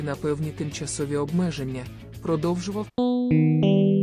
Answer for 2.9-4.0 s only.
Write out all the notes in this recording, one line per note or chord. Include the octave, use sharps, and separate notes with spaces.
B3
D#3
G3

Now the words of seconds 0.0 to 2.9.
на певні тимчасові обмеження, продовжував